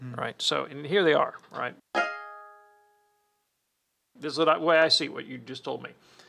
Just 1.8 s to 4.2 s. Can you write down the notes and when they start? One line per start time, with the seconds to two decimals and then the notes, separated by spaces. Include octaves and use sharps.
1.95 G#4 D#5 F5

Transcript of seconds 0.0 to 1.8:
right? So, and here they are, right?